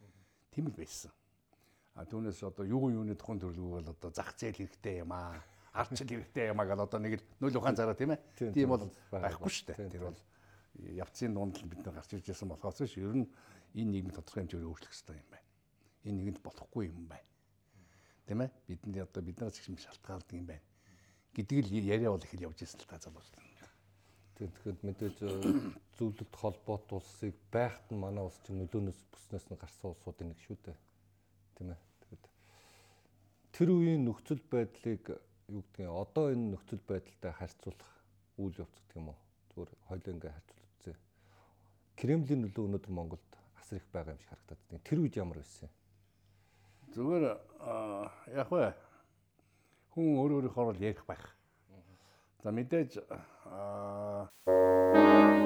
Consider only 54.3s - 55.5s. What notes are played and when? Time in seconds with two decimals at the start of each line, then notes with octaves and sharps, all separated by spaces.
54.47 F#2
54.92 G#3 D4 D#4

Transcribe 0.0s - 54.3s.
тийм л байсан. А түүнээс одоо юу юуны тухайн төрлөг бол одоо зах зээл хэрэгтэй юм аа. Арчил хэрэгтэй юм аа гэл одоо нэг л нөл ухаан зараа тийм ээ. Тийм бол байхгүй шүү дээ. Тэр бол явцын дунд л бид нар гарч ирж байсан болохоос ш ер нь энэ нийгмийн тодорхой хэмжээгээр өөрчлөх хэрэгтэй юм байна. Энэ нэгэнд болохгүй юм байна тийм ээ бидний одоо биднээс их юм шалтгаалдаг юм байна гэдэг л яриа бол их л явж ирсэн л та залуучууд. Тэгэхээр мэдээж зөвлөлт холбоот улсыг байхад нь манай улс чинь нөлөөнөөс бүснээс нь гарсан улсуудын нэг шүү дээ. Тийм ээ. Тэгэхэд тэр үеийн нөхцөл байдлыг юу гэдгийг одоо энэ нөхцөл байдалтай харьцуулах үйл явц гэх юм уу? Зүгээр хоёлоо ингээ харьцуулж үзье. Кремлийн нөлөө өнөөдөр Монголд асар их байгаа юм шиг харагдаад байна. Тэр үед ямар байсан юм? Зүгээр яг вэ хүн өөр өөрийнхөө л ярих байх. За мэдээж